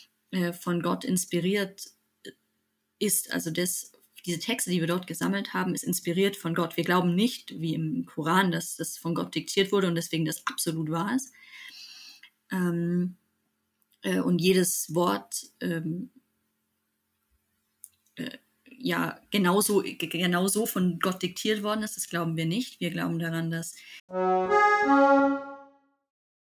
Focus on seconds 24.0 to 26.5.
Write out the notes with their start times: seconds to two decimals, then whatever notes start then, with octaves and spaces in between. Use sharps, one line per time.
24.11 F#3
24.48 G#4
24.85 C#4